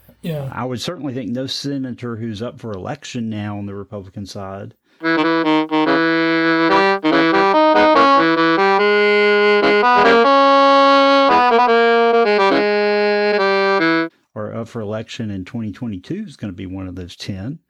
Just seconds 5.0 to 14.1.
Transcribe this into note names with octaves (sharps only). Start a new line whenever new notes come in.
E3
D#3
E3
D#3
D#3
C#3 E3
E3 G3
D#3
C#3 E3
E3 G3
D#4
G#3 B3 D#4
E3 A#3 C#4
E3
E3
G3
G#3
C#3 E3 G#3
B3
G#3
C#3 G3 A#3
C#4
E3 G#3 B3
A#3
B3
A#3
A#3
G#3
G3
C#3 E3 G#3
G#3
G3
E3